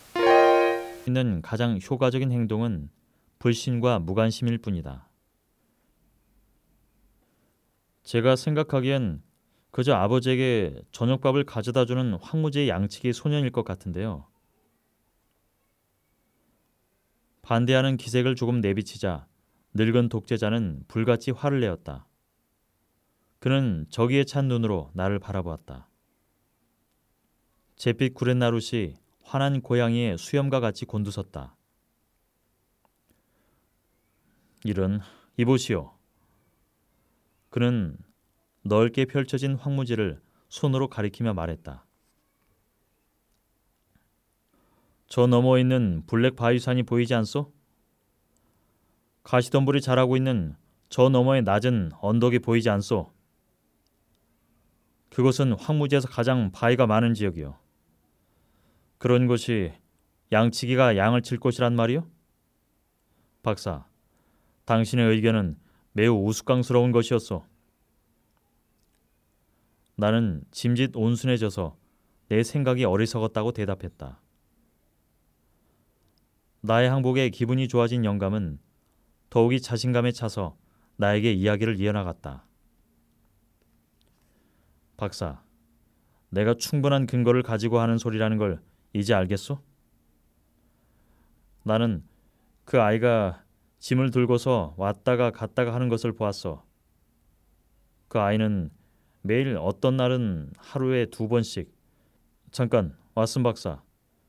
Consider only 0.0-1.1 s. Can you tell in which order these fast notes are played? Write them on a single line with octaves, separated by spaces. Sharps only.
F4 A#4 C#5 G5 D#5